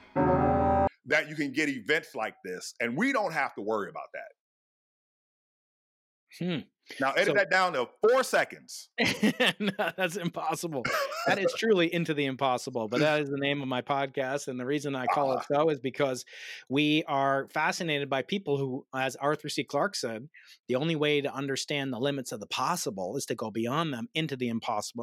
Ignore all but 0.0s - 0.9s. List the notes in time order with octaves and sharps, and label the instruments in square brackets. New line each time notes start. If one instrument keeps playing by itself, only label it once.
[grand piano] E1 E2 C#3 [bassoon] F#3
[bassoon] F#3
G3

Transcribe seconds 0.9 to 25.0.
that you can get events like this. And we don't have to worry about that. Hmm. Now edit so, that down to four seconds. no, that's impossible. That is truly into the impossible. But that is the name of my podcast, and the reason I call it ah. so is because we are fascinated by people who, as Arthur C. Clarke said, the only way to understand the limits of the possible is to go beyond them into the impossible.